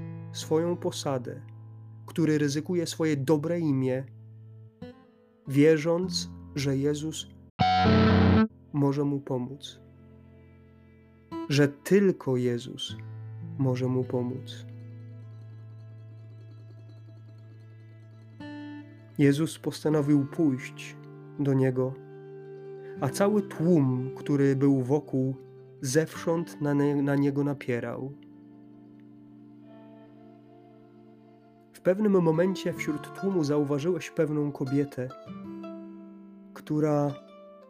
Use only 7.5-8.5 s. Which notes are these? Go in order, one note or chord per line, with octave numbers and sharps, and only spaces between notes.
F#2 F#5
A3
F#2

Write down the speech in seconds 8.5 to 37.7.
może mu pomóc. Że tylko Jezus może mu pomóc. Jezus postanowił pójść do niego a cały tłum, który był wokół, zewsząd na, ne, na niego napierał. W pewnym momencie wśród tłumu zauważyłeś pewną kobietę, która